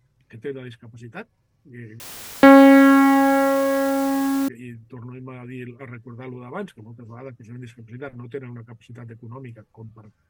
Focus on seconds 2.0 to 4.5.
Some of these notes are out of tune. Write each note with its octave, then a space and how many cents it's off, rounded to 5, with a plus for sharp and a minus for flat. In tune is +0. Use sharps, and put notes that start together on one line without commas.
C#4 -25